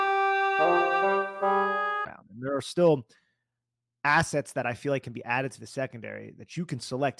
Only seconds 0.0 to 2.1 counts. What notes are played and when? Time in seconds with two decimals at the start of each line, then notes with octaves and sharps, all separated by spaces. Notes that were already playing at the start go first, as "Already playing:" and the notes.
Already playing: G4
0.59 D#3
0.65 F3
1.03 G3
1.41 G3 G#4